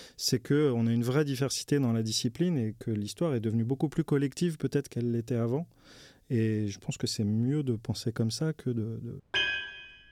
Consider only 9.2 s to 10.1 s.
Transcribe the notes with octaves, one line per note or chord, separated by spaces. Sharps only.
G6 G#6 D#7 F#7 G7